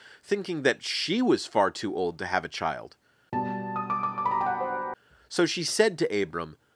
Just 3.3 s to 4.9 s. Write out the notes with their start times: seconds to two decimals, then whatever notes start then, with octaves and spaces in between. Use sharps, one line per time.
3.32 B2 G3 A5
3.76 D#6
3.90 D6
4.03 D6
4.18 D6
4.26 B5
4.31 A#5
4.41 G5
4.46 F#5
4.60 C5